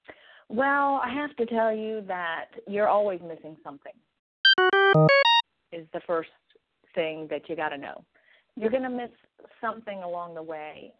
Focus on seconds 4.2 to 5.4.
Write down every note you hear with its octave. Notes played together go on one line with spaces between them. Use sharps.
G6
F#4
G4
D#3
C#5
A#5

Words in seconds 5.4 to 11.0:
is the first thing that you got to know. You're going to miss something along the way.